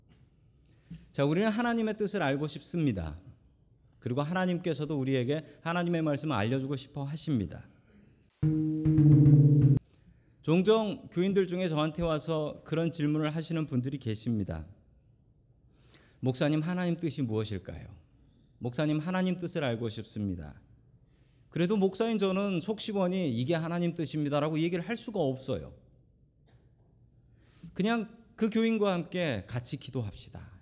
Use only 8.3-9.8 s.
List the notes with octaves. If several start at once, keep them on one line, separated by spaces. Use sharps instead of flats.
D#3
D#3
D3
C3
D3
C3